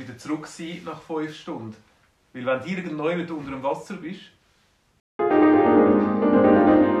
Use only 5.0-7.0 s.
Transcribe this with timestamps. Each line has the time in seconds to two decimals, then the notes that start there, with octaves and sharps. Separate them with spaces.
5.19 F4 G#4
5.30 D#4 G4
5.42 D#4 G4
5.53 F4 G#4
5.65 A#3 D4
5.76 G#3 C4
6.22 A#3 D4
6.33 G#3 C4
6.44 D#4 G4
6.55 D4 F4
6.67 C4 D#4